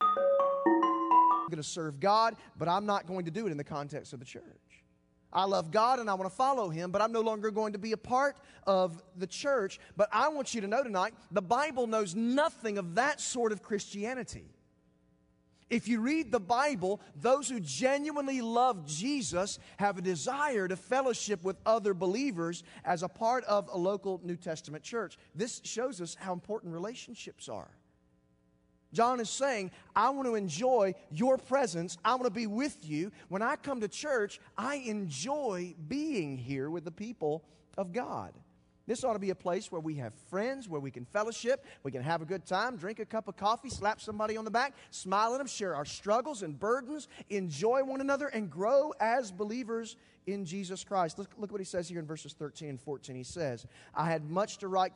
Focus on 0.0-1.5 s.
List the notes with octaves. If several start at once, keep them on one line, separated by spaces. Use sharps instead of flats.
D#6
C#5
C#6
E4
C6
B5
D6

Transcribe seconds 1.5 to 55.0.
going to serve God, but I'm not going to do it in the context of the church. I love God and I want to follow Him, but I'm no longer going to be a part of the church. But I want you to know tonight the Bible knows nothing of that sort of Christianity. If you read the Bible, those who genuinely love Jesus have a desire to fellowship with other believers as a part of a local New Testament church. This shows us how important relationships are. John is saying, I want to enjoy your presence. I want to be with you. When I come to church, I enjoy being here with the people of God. This ought to be a place where we have friends, where we can fellowship, we can have a good time, drink a cup of coffee, slap somebody on the back, smile at them, share our struggles and burdens, enjoy one another, and grow as believers in Jesus Christ. Look, look what he says here in verses 13 and 14. He says, I had much to write